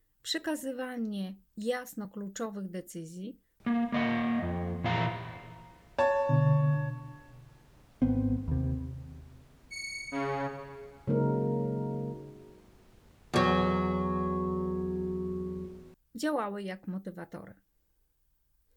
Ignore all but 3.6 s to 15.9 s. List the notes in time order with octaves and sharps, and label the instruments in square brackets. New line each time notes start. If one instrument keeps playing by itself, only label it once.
[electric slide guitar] A#3
A#3 D#5 F#5
F2
A#2 E3 F5 A#5
[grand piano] C#5 A5
[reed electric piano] B2 D3
[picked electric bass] G#1 B3 C4
D#2 C3
[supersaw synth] C#7
C#3
[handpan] C#3 F#3 G#3 A#3 D#4 A#4
[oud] E2 F#3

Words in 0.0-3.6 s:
przekazywanie jasno kluczowych decyzji